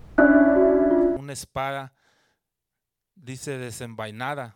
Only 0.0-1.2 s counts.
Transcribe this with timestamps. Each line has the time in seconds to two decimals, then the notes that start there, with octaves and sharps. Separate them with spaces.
0.18 C#4 D4 E4 F#6
0.56 F#4
0.91 F4